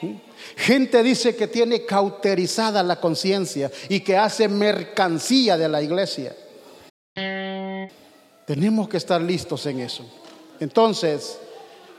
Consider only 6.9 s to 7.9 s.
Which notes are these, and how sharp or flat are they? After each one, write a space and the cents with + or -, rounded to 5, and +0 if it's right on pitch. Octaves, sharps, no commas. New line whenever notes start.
G3 -40